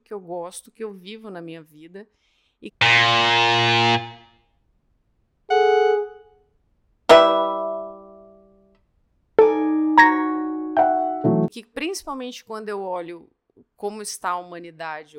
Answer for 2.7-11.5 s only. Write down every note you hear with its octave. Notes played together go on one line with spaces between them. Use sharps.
A#2
G#4 A4 F#5
G3 E4 B4 E5
D#4 A4 D5 G#5
F#4 C#5 A#5 G#6 A#6
E5 F#5 G5
E3 F#3 A3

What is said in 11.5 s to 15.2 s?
que principalmente quando eu olho como está a humanidade